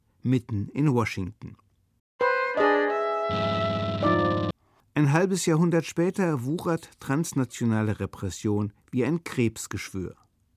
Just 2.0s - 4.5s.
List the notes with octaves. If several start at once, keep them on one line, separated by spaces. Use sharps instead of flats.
B4 C5
D4 G#4 D#5
E5
F2 G#2
F3 D#4 D5